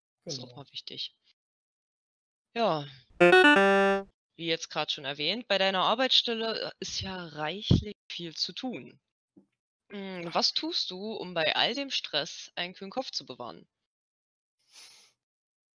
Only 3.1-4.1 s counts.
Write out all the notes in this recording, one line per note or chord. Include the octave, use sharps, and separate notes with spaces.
F3
F#4
D4
G3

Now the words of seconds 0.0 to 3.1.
Ist doch Genau. mal wichtig. Ja,